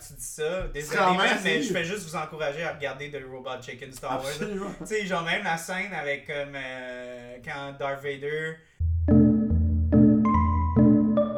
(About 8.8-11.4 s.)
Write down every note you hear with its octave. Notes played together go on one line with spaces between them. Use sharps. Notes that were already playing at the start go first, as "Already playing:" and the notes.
Already playing: E2
B2 A3 D4
E2
B2 A3 D4
C6
E2 B5
B2 A3 D4
D5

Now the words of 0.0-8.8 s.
Tu dis ça, désolé, mais je fais juste vous encourager à regarder The Robot Chicken Star Wars. Absolument. Tu sais, genre même la scène avec comme euh, quand Darth Vader